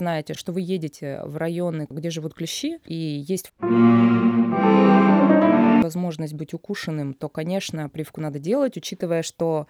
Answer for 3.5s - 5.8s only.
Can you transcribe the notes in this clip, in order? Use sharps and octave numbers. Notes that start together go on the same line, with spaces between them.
A#2 F#3 A#3 F4
E3 G3 C4 G4
A4
G#4
G4
G4
D4
C#4
D#4
D3 F#3 A#3 E4
D4
D4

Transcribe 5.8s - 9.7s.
возможность быть укушенным, то, конечно, прививку надо делать, учитывая, что